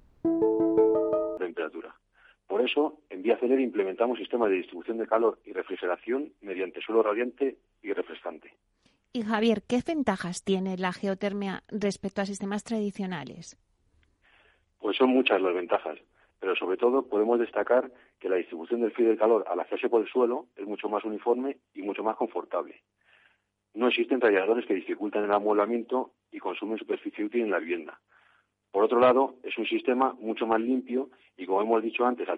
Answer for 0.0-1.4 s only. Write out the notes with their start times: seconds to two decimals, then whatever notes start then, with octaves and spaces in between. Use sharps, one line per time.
0.25 E4
0.42 A4
0.60 E4
0.78 A4
0.95 D#5
1.13 D#5